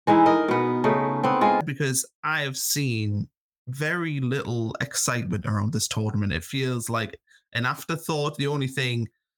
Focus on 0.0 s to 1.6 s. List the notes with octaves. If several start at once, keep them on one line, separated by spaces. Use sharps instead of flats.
E3 G#3 D#4 E4
A#4 D#5
B2 B3
C#3 A3 D#4
B3 C4
G#3 F4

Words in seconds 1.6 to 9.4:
Because I have seen very little excitement around this tournament. It feels like an afterthought. The only thing